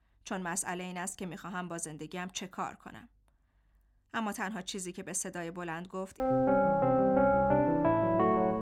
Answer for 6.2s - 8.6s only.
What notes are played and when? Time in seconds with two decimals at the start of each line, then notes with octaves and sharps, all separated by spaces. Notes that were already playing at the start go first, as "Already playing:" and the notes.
Already playing: C4
6.30 C3
6.47 G3 C#4
6.65 E3
6.82 C3 C4
6.99 G3
7.17 C2 C#4
7.34 C2
7.50 C3 D4
7.68 E3
7.85 A2 E4
8.03 F#3
8.19 A3 F#4
8.36 F#3